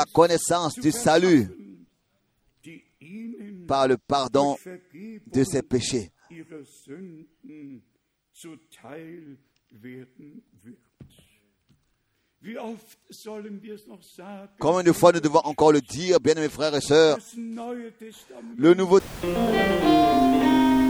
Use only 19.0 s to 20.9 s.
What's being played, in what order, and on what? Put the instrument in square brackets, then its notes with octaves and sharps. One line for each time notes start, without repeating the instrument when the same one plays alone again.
[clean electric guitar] F3
A#3
A3
[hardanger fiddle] G4
[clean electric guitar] G3
F3
[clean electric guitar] D#3 [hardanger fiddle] F4
[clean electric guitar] D3
C3
D3
[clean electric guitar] C3 [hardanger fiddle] D#4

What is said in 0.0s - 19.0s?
connaissance du salut par le pardon de ses péchés. Combien de fois nous devons encore le dire, bien mes frères et sœurs, le Nouveau